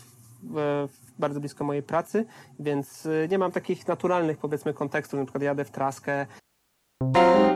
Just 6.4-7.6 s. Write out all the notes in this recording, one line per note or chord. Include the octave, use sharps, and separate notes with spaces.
C3
F#3 C4 F4 F5 A#5
G#3 D#4 G4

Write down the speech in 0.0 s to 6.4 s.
w, bardzo blisko mojej pracy, więc y, nie mam takich naturalnych, powiedzmy, kontekstów. Na przykład jadę w traskę,